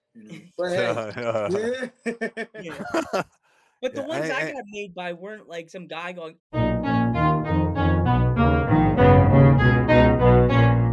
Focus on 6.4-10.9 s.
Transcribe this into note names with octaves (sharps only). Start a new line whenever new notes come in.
B1 A#2 D#4
A#1 A#2 C#4
D#2 D#3 F4
F2 D#3 D#4
F2 D#3 C#4
B1 B2 B3
D#2 C#3 A#3
A#1 G#2 D#3
G#1 F#2 C#3 B3
D#2 C#3
C#2 B2 G#4
C#2 B2 D#4
B1 B2 B3
A#1 A#2 C#4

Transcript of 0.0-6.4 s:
You know, but hey, Yeah, yeah. Yeah. Yeah. But the Yeah, ones I, I- I- got made by weren't like some guy going,